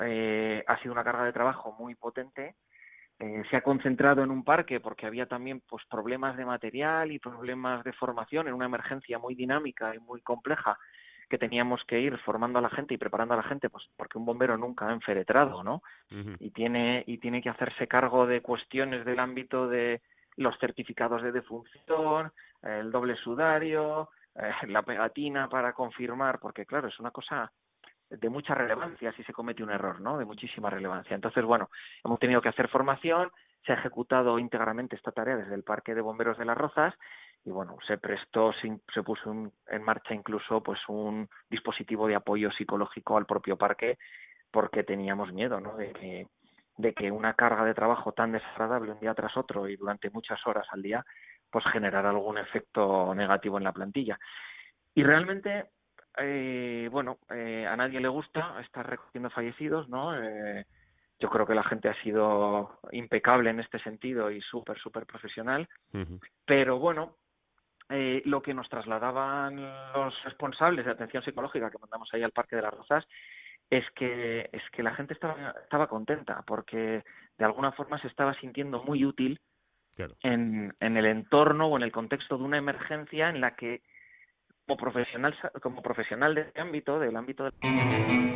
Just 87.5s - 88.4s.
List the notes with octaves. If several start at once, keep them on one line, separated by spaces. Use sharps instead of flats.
C3
B2
A2
B2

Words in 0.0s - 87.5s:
eh, ha sido una carga de trabajo muy potente eh, se ha concentrado en un parque porque había también pues problemas de material y problemas de formación en una emergencia muy dinámica y muy compleja que teníamos que ir formando a la gente y preparando a la gente, pues porque un bombero nunca ha enferetrado, ¿no? Y tiene y tiene que hacerse cargo de cuestiones del ámbito de los certificados de defunción, el doble sudario, eh, la pegatina para confirmar, porque claro, es una cosa de mucha relevancia si se comete un error, ¿no? De muchísima relevancia. Entonces, bueno, hemos tenido que hacer formación, se ha ejecutado íntegramente esta tarea desde el Parque de Bomberos de las Rozas y bueno, se prestó, se, puso en marcha incluso pues un dispositivo de apoyo psicológico al propio parque porque teníamos miedo, ¿no? De de que una carga de trabajo tan desagradable un día tras otro y durante muchas horas al día pues generara algún efecto negativo en la plantilla. Y realmente eh, bueno, eh, a nadie le gusta estar recogiendo fallecidos, ¿no? Eh, yo creo que la gente ha sido impecable en este sentido y súper, súper profesional. Pero bueno, eh, lo que nos trasladaban los responsables de atención psicológica que mandamos ahí al Parque de las Rosas es que, es que la gente estaba, estaba contenta porque de alguna forma se estaba sintiendo muy útil en, en el entorno o en el contexto de una emergencia en la que como profesional, como profesional de este ámbito, del ámbito de